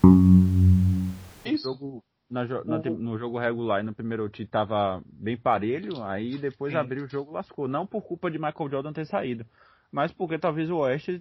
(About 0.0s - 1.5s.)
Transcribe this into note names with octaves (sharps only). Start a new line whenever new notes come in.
F#2